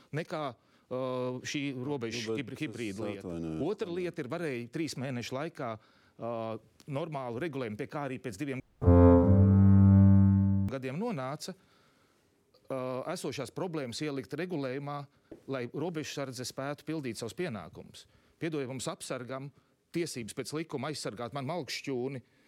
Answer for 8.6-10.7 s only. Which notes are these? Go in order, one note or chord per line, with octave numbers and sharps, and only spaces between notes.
F2
G2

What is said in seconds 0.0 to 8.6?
nekā uh, šī robeža nu, hibrīda lieta. Otra lieta ir, varēja trīs mēnešu laikā uh, normālu regulējumu, pie kā arī pēc diviem